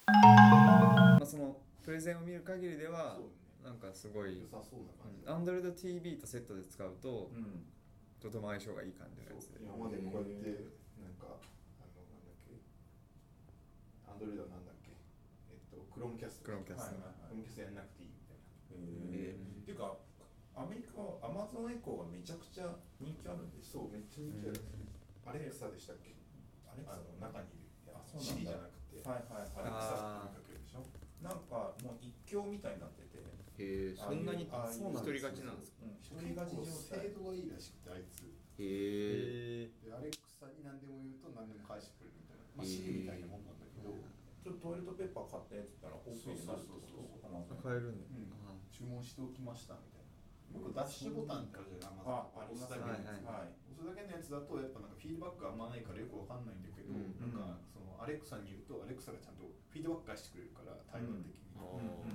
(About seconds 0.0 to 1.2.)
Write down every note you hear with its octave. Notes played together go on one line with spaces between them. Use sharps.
G#3
G#5
A#2 F#5 A#5
G#3 G#5 C6
C3
F#3
C3
F#3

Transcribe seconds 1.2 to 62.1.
まあそのプレゼンを見る限りではそうねなんかすごい良さそうな感じ。Android TV とセットで使うとうん。とても相性がいい感じのやつで。今までこうやってなんかあのなんだっけ？Android はなんだっけ？えっと Chromecast。Chromecast。Chromecast やんなくていいみたいな。えー。っていうかアメリカはアマゾンエコーがめちゃくちゃ人気あるんですそうめっちゃ人気ある。アレクサでしたっけ？アレクサあの中にいる。あそうなんだ。シリじゃなくてはいはいはアレクサってかけるでしょ？いなんかもう一強みたいになってて。へえそんなに一人勝ちなんです。かうん。一人勝ち状態。精度がいいらしくてあいつ。へえでアレクサに何でも言うと何でも返してくれるみたいな。まあシリみたいなもんなんだけど。ちょっとトイレットペッパー買ってって言ったらオープンになるってことそうそうそうアマゾン買えるんで、うん。あ注文しておきましたみたいな 僕ダッシュボタンってあるじゃんあ Amazon ありますね。はいはいはい。押すだけのやつだとやっぱなんかフィードバックあんまないからよくわかんないんだけど、うん。なんかそのアレクサに言うとアレクサがちゃんとフィードバック返してくれるから対面的に、うん。